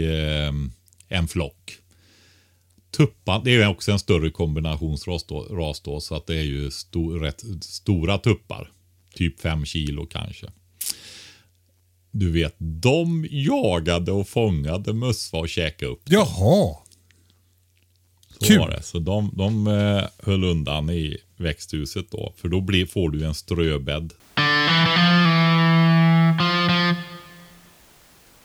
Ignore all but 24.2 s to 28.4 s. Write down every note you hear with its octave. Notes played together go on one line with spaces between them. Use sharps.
D3
E3
E3
F3
E3
F3
F3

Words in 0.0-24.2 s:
eh, en flock. Tuppan, det är ju också en större kombinationsras då, ras då så att det är ju stor, rätt stora tuppar. Typ fem kilo kanske. Du vet, de jagade och fångade möss och käkade upp. Jaha. Så Kul. var det. Så de, de eh, höll undan i växthuset då. För då blir, får du en ströbädd